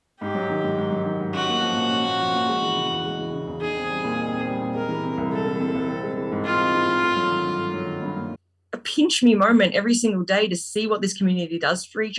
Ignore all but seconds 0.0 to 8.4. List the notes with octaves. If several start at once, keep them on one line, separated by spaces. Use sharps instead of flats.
G#2 G4
F#3
D#3
G#2
G#2
F#3
D#3
G#2
C#4 F#4
A#3
F3
A#2
C#4
A#3
F3
A#2
G#3
E3
C#3
E2
G#3
E3
C#3
E2
D#4 G#4
C4
G3
A#2
D#4
C4
G3
A#2
G#3 A#4
E3
C3
C2
G#3 A4
E3
C3
C2
C4
G#3
E3
G#2
C4 F4
G#3
E3
G#2
A3
F#3
D#3
G2
A3
F#3
D#3
G2
A#3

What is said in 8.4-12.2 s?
a pinch me moment every single day to see what this community does for each